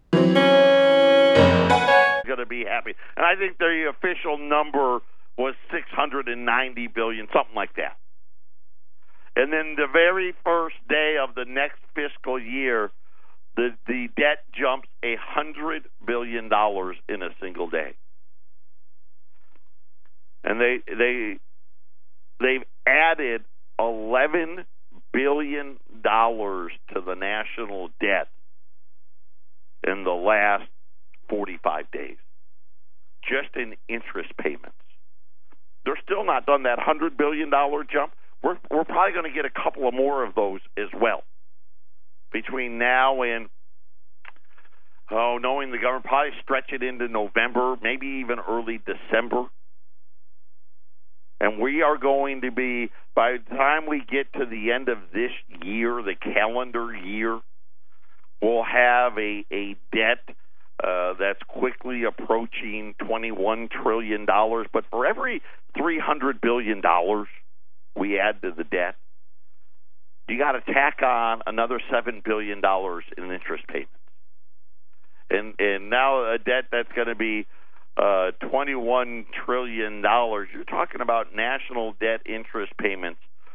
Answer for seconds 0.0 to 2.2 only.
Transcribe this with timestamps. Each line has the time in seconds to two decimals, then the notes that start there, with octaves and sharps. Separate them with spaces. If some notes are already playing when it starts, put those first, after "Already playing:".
0.13 E3 F#3 C4
0.36 C#4
1.35 F#1 F2
1.70 B4 F#5 G#5
1.87 C#5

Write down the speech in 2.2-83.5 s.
going to be happy. And I think the official number was six hundred and ninety billion, something like that. And then the very first day of the next fiscal year, the the debt jumps a hundred billion dollars in a single day, and they they they've added eleven billion dollars to the national debt in the last forty five days, just in interest payments. They're still not done that hundred billion dollar jump. We're we're probably going to get a couple of more of those as well between now and oh, knowing the government probably stretch it into November, maybe even early December. And we are going to be by the time we get to the end of this year, the calendar year, we'll have a a debt uh, that's quickly approaching twenty-one trillion dollars. But for every three hundred billion dollars we add to the debt, you got to tack on another seven billion dollars in interest payments, and and now a debt that's going to be uh, twenty one trillion dollars. You're talking about national debt interest payments